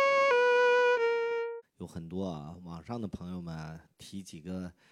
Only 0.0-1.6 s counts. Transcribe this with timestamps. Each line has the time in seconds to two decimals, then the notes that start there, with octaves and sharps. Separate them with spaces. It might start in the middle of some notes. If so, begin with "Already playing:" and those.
Already playing: C#5
0.31 B4
0.99 A#4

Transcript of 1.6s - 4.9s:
有很多啊，网上的朋友们提几个